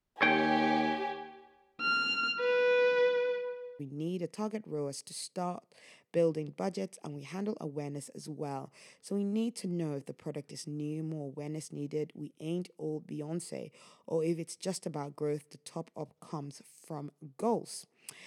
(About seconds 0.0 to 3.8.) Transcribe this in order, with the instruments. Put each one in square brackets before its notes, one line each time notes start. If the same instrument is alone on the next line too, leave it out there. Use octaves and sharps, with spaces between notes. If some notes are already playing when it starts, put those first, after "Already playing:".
[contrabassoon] D#2 [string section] G4 [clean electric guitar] C#5 G5 [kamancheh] G#5
[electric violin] F6
B4